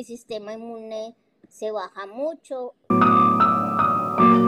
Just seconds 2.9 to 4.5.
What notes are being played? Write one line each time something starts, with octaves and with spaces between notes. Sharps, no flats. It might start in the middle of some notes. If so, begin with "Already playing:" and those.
Already playing: A2 F#3 B3 D6
D#6
E6
D#6
A#2 F#3 A#3 D6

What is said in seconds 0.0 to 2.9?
sistema inmune se baja mucho,